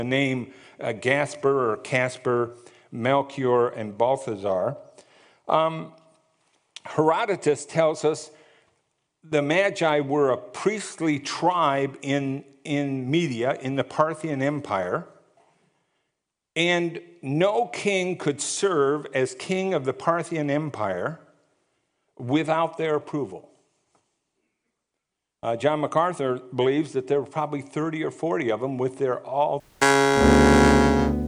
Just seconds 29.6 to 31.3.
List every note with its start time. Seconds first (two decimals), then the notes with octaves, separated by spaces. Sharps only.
29.82 C#3
30.18 D2 B3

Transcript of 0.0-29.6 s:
name uh, Gaspar or Casper, Melchior, and Balthazar. Um, Herodotus tells us the Magi were a priestly tribe in, in Media, in the Parthian Empire, and no king could serve as king of the Parthian Empire without their approval. Uh, John MacArthur believes that there were probably 30 or 40 of them with their, all